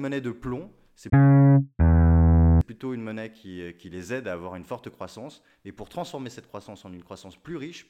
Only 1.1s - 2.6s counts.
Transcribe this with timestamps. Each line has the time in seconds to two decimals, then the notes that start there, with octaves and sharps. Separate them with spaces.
1.13 C#3
1.80 E2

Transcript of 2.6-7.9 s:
plutôt une monnaie qui, euh, qui, les aide à avoir une forte croissance. Et pour transformer cette croissance en une croissance plus riche,